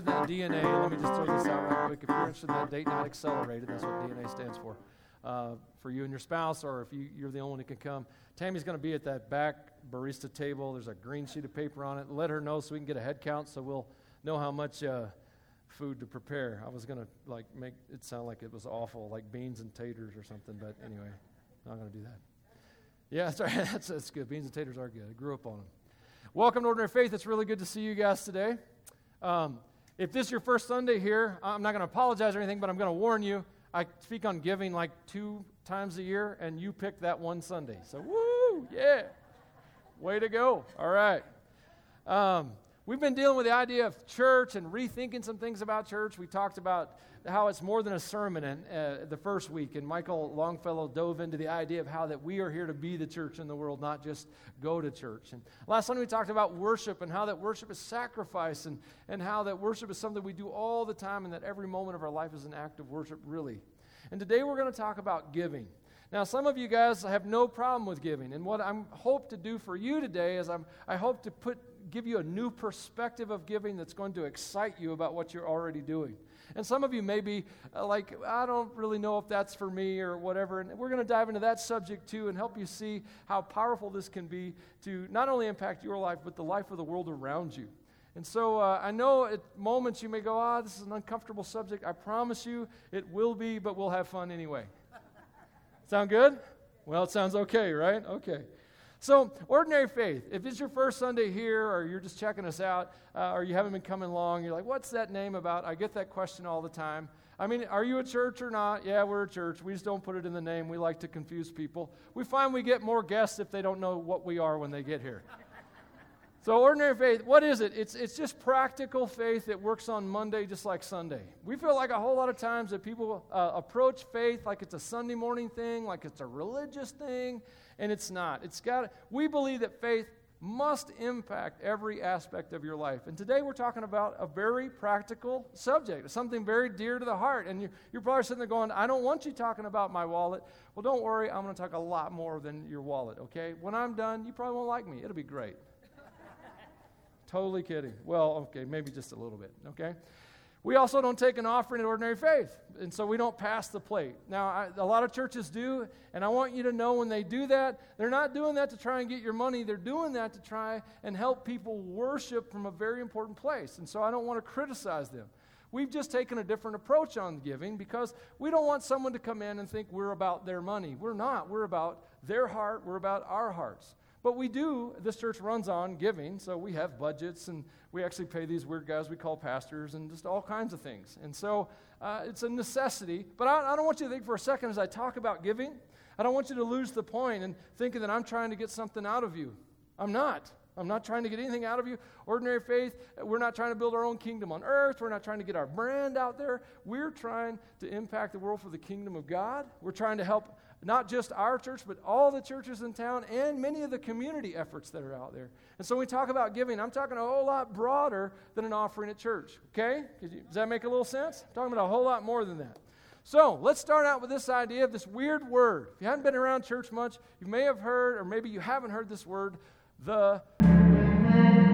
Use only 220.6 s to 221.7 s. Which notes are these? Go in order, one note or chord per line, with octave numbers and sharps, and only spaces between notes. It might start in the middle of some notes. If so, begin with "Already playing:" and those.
Already playing: D2 D3 F3 G#3
G#3
G2 F3 A#3